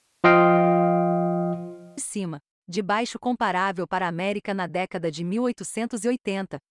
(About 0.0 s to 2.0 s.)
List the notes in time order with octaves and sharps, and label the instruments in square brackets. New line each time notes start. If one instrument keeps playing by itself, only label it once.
[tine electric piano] F3 F4 D#5 F5 G5